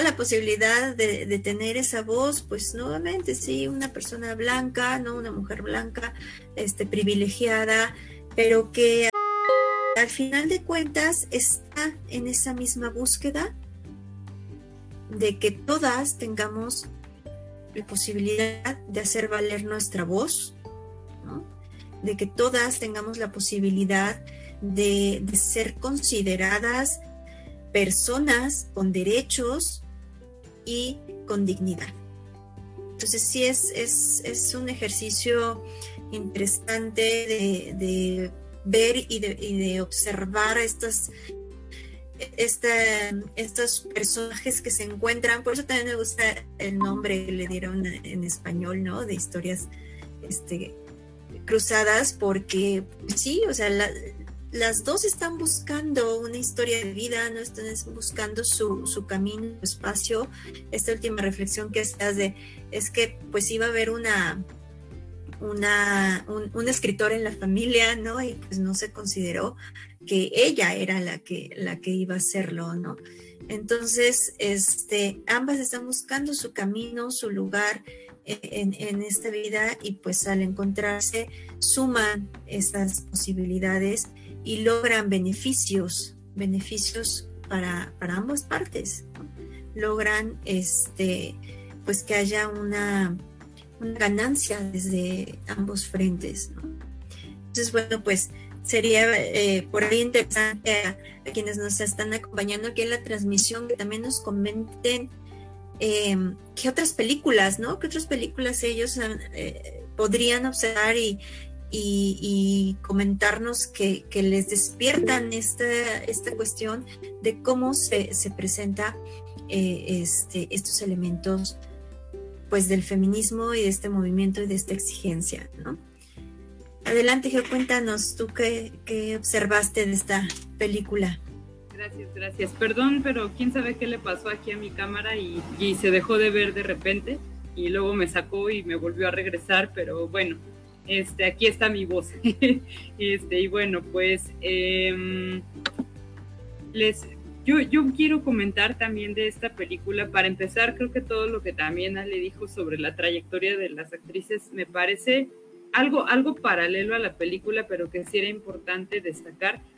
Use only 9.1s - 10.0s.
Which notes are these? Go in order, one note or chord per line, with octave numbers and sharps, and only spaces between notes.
G#4
C5 B6